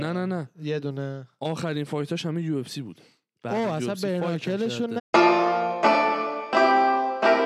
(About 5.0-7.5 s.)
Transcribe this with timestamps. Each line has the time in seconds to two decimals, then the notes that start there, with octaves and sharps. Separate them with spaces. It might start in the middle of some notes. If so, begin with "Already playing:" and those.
5.14 F3 A#3 F4 A4 D5
5.83 A3 D4 A4 D5
6.53 C4 E4 G4
7.22 A3 C4 E4 G4 A#4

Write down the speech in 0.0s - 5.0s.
نه نه نه یه دونه آخرین فایتاش همه یو اف سی بود UFC اصلا فایت برناکلش رو نکرده.